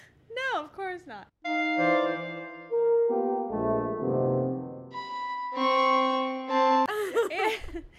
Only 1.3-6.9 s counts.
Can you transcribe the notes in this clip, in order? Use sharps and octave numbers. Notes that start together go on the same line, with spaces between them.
D#4 F5
E3 C5 D5
A#4
A#3 B3 F4 G4
A#1 G#3 A3
F#2 C3 D#3 F3 A#3 B3
B5
C4 C#6
C4 A5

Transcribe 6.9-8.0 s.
it,